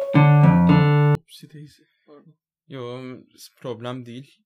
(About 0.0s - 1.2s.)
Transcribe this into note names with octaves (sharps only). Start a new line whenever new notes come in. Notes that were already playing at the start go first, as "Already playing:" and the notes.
Already playing: C#5
D3
F2
D3